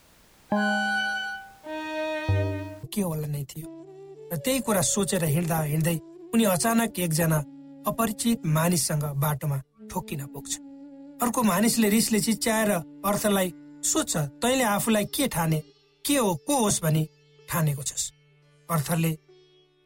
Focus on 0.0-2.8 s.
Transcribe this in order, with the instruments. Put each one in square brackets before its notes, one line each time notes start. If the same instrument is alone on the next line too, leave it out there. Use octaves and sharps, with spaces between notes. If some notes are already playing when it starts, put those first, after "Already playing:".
[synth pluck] G#3 [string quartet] G5 F#6
[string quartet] D#4 D#5
[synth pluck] G2